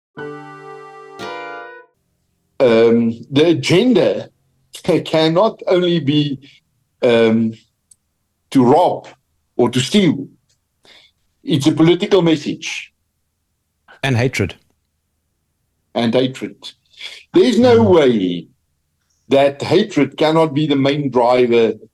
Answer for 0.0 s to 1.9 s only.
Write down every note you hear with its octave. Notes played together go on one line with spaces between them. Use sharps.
D3 G4 A4 F#6
F4 G#4 A#4 B4 D5 F5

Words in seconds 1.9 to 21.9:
um, the agenda cannot only be um, to rob or to steal. It's a political message. And hatred. And hatred. There's no mm. way that hatred cannot be the main driver